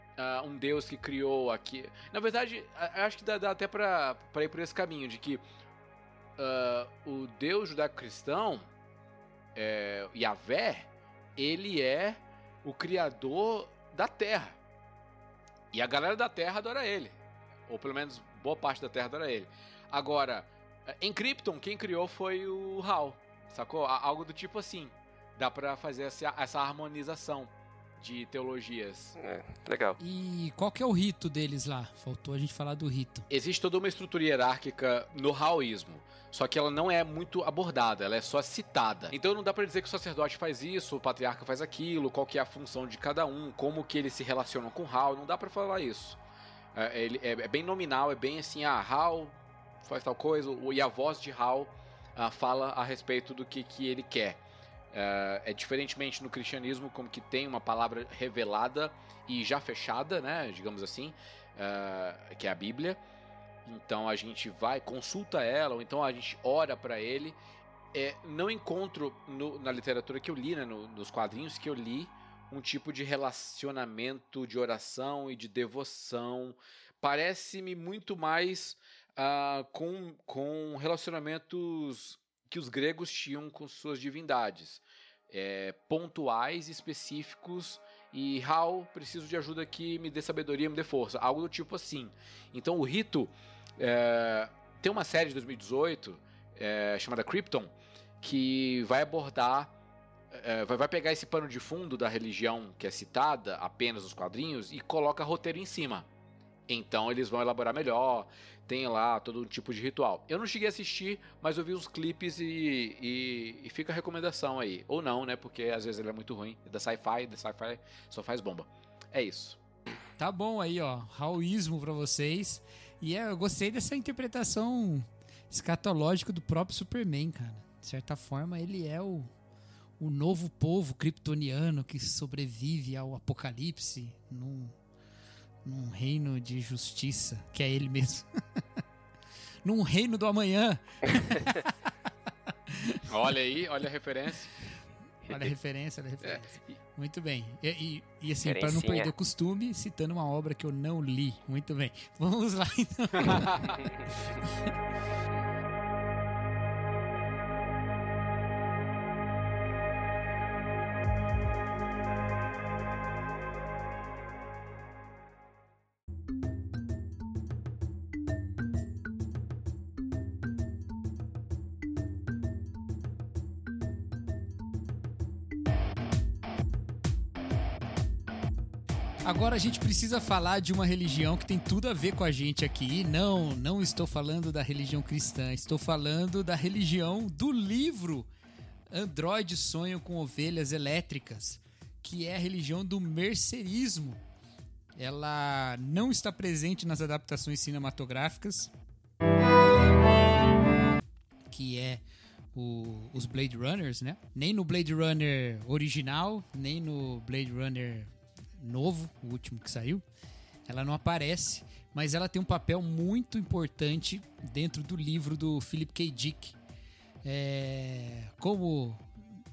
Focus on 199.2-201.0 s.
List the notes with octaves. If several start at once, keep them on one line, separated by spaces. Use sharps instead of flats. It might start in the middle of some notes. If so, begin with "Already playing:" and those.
Already playing: G2 E3 G3
B3 B4
E2 B2 G3
A3 A4
D2 C3 G3
D3 D4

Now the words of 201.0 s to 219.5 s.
que é o, os Blade Runners, né? Nem no Blade Runner original, nem no Blade Runner novo, o último que saiu. Ela não aparece, mas ela tem um papel muito importante dentro do livro do Philip K. Dick. É, como